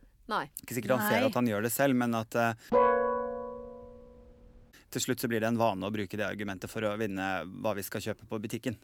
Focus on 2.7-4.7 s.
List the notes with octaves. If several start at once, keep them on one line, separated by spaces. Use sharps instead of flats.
A#3 B4 C#5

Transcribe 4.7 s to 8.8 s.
til slutt så blir det en vane å bruke det argumentet for å vinne hva vi skal kjøpe på butikken.